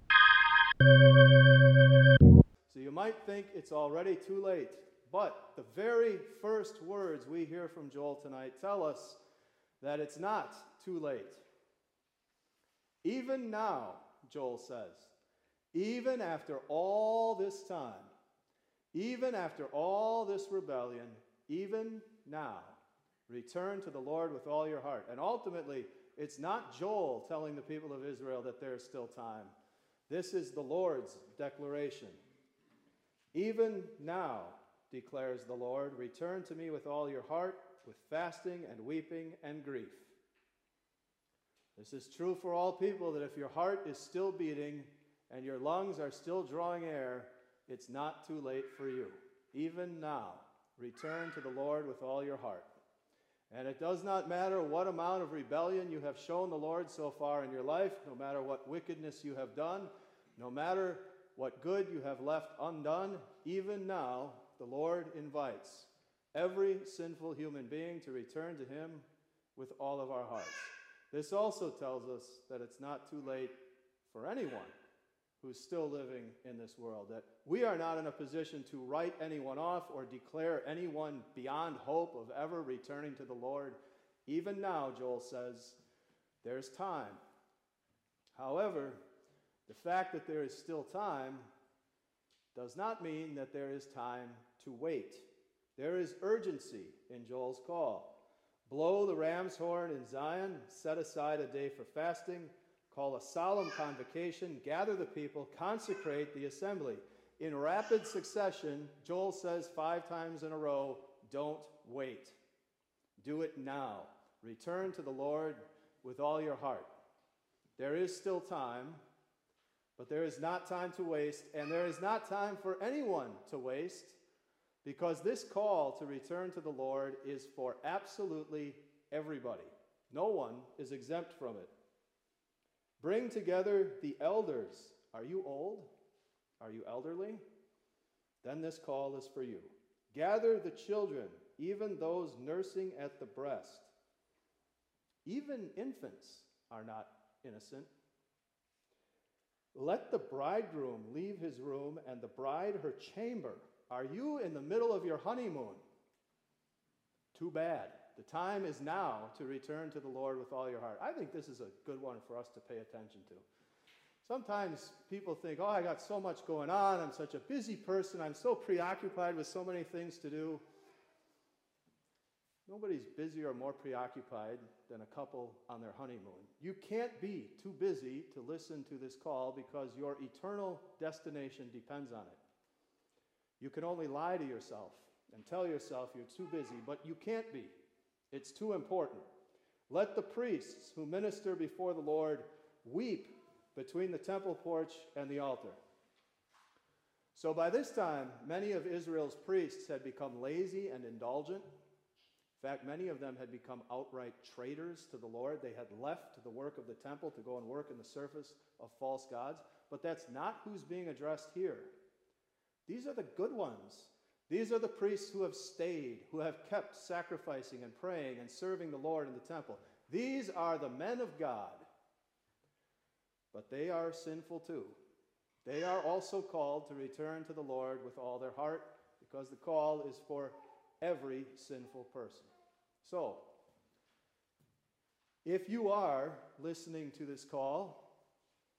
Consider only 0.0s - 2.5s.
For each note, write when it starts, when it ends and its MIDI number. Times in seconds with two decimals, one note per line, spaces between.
0.10 0.71 82
0.10 0.71 84
0.10 0.71 87
0.10 0.71 91
0.10 0.71 92
0.80 2.16 48
0.80 2.16 73
0.80 2.16 91
2.20 2.41 40
2.20 2.41 47
2.20 2.41 50
2.20 2.41 54
2.20 2.41 58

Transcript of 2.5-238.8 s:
So you might think it's already too late. But the very first words we hear from Joel tonight tell us that it's not too late. Even now, Joel says, even after all this time, even after all this rebellion, even now, Return to the Lord with all your heart. And ultimately, it's not Joel telling the people of Israel that there's still time. This is the Lord's declaration. Even now, declares the Lord, return to me with all your heart, with fasting and weeping and grief. This is true for all people that if your heart is still beating and your lungs are still drawing air, it's not too late for you. Even now, return to the Lord with all your heart. And it does not matter what amount of rebellion you have shown the Lord so far in your life, no matter what wickedness you have done, no matter what good you have left undone, even now the Lord invites every sinful human being to return to Him with all of our hearts. This also tells us that it's not too late for anyone who's still living in this world, that we are not in a position to write anyone off or declare anyone beyond hope of ever returning to the Lord. Even now, Joel says, there's time. However, the fact that there is still time does not mean that there is time to wait. There is urgency in Joel's call. Blow the ram's horn in Zion, set aside a day for fasting call a solemn convocation, gather the people, consecrate the assembly. In rapid succession, Joel says five times in a row, don't wait. Do it now. Return to the Lord with all your heart. There is still time, but there is not time to waste, and there is not time for anyone to waste, because this call to return to the Lord is for absolutely everybody. No one is exempt from it. Bring together the elders. Are you old? Are you elderly? Then this call is for you. Gather the children, even those nursing at the breast. Even infants are not innocent. Let the bridegroom leave his room and the bride her chamber. Are you in the middle of your honeymoon? Too bad. The time is now to return to the Lord with all your heart. I think this is a good one for us to pay attention to. Sometimes people think, oh, I got so much going on. I'm such a busy person. I'm so preoccupied with so many things to do. Nobody's busier or more preoccupied than a couple on their honeymoon. You can't be too busy to listen to this call because your eternal destination depends on it. You can only lie to yourself and tell yourself you're too busy, but you can't be. It's too important. Let the priests who minister before the Lord weep between the temple porch and the altar. So by this time, many of Israel's priests had become lazy and indulgent. In fact, many of them had become outright traitors to the Lord. They had left the work of the temple to go and work in the service of false gods. But that's not who's being addressed here. These are the good ones these are the priests who have stayed, who have kept sacrificing and praying and serving the Lord in the temple. These are the men of God. But they are sinful too. They are also called to return to the Lord with all their heart, because the call is for every sinful person. So, if you are listening to this call,